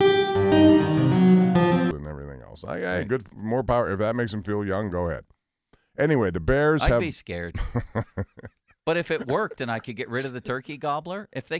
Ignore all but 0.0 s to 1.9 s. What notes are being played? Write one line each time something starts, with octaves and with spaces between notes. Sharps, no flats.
G4
G2
D#4
G3
D#3
C3
F#3
A#2
F3
C4